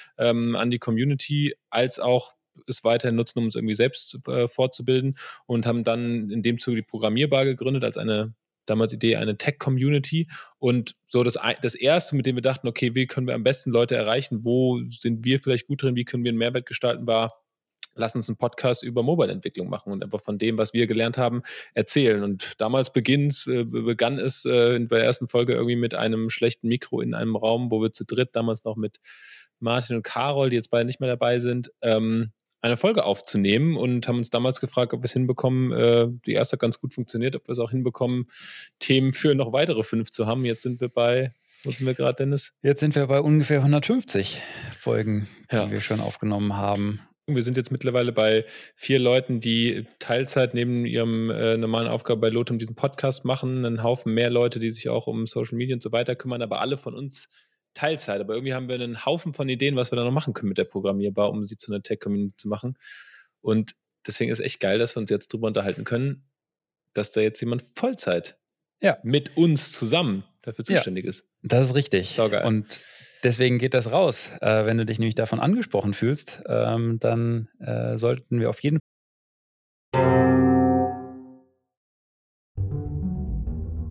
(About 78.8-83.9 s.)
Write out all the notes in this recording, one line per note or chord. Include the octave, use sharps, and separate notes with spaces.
F#2 C3
G2
D3
D#2
F#3
D2
A1
D#2
E2
D#2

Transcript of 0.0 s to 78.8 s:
ähm, an die Community, als auch es weiterhin nutzen, um uns irgendwie selbst äh, fortzubilden und haben dann in dem Zuge die Programmierbar gegründet als eine damals Idee, eine Tech-Community. Und so das, das erste, mit dem wir dachten, okay, wie können wir am besten Leute erreichen? Wo sind wir vielleicht gut drin? Wie können wir einen Mehrwert gestalten? War lass uns einen Podcast über Mobile-Entwicklung machen und einfach von dem, was wir gelernt haben, erzählen. Und damals beginnt, äh, begann es äh, bei der ersten Folge irgendwie mit einem schlechten Mikro in einem Raum, wo wir zu dritt, damals noch mit Martin und Carol, die jetzt beide nicht mehr dabei sind, ähm, eine Folge aufzunehmen und haben uns damals gefragt, ob wir es hinbekommen. Äh, die erste hat ganz gut funktioniert, ob wir es auch hinbekommen, Themen für noch weitere fünf zu haben. Jetzt sind wir bei wo sind wir gerade, Dennis? Jetzt sind wir bei ungefähr 150 Folgen, die ja. wir schon aufgenommen haben. Wir sind jetzt mittlerweile bei vier Leuten, die Teilzeit neben ihrem äh, normalen Aufgabe bei Lotum diesen Podcast machen. Einen Haufen mehr Leute, die sich auch um Social Media und so weiter kümmern, aber alle von uns Teilzeit. Aber irgendwie haben wir einen Haufen von Ideen, was wir da noch machen können mit der Programmierbar, um sie zu einer Tech-Community zu machen. Und deswegen ist echt geil, dass wir uns jetzt drüber unterhalten können, dass da jetzt jemand Vollzeit ja. mit uns zusammen dafür zuständig ja, ist. Das ist richtig. Saugeil. Und Deswegen geht das raus. Äh, wenn du dich nämlich davon angesprochen fühlst, ähm, dann äh, sollten wir auf jeden